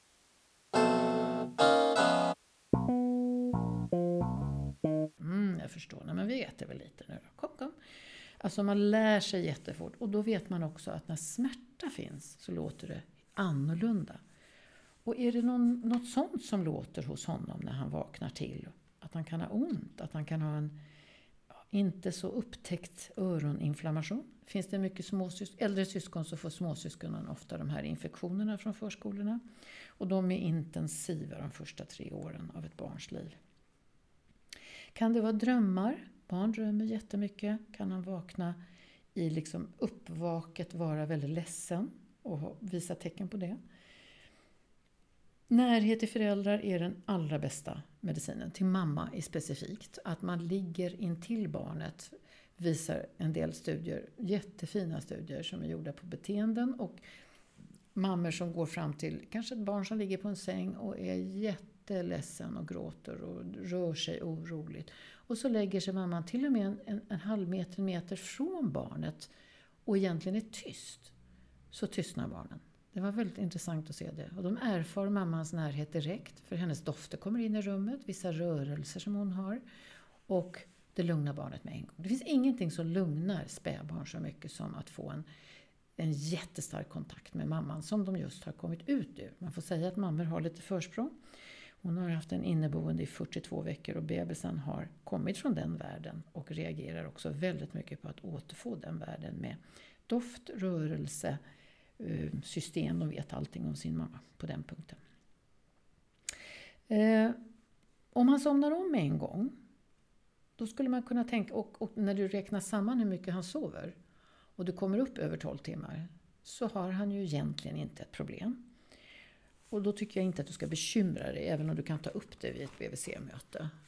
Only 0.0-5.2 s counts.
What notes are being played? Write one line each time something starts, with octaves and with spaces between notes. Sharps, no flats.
B1 F2 A3 C5 A5
A#3 C#4 D#4 F4
F3 G#3 B3 C#4 B4 E5
B1
B3
A#1
F3
B1
C#2
D#3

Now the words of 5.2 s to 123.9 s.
Mm, jag förstår. Nej, men vi äter väl lite nu då. Kom, kom. Alltså man lär sig jättefort. Och då vet man också att när smärta finns så låter det annorlunda. Och är det någon, något sånt som låter hos honom när han vaknar till? Att han kan ha ont, att han kan ha en inte så upptäckt öroninflammation. Finns det mycket småsys äldre syskon så får småsyskonen ofta de här infektionerna från förskolorna. Och de är intensiva de första tre åren av ett barns liv. Kan det vara drömmar? Barn drömmer jättemycket. Kan han vakna i liksom uppvaket vara väldigt ledsen och visa tecken på det. Närhet till föräldrar är den allra bästa medicinen, till mamma i specifikt. Att man ligger intill barnet visar en del studier, jättefina studier som är gjorda på beteenden och mammor som går fram till kanske ett barn som ligger på en säng och är jätteledsen och gråter och rör sig oroligt. Och så lägger sig mamman till och med en, en, en halv meter, meter från barnet och egentligen är tyst. Så tystnar barnen. Det var väldigt intressant att se det. Och de erfar mammans närhet direkt, för hennes dofter kommer in i rummet, vissa rörelser som hon har. Och det lugnar barnet med en gång. Det finns ingenting som lugnar spädbarn så mycket som att få en, en jättestark kontakt med mamman som de just har kommit ut ur. Man får säga att mammor har lite försprång. Hon har haft en inneboende i 42 veckor och bebisen har kommit från den världen och reagerar också väldigt mycket på att återfå den världen med doft, rörelse, eh, Eh, system. De vet allting om sin mamma på den punkten. Eh, om han somnar om en gång, då skulle man kunna tänka, och, och, när du räknar samman hur mycket han sover och du kommer upp över 12 timmar, så har han ju egentligen inte ett problem. Och då tycker jag inte att du ska bekymra dig, även om du kan ta upp det vid ett BVC-möte.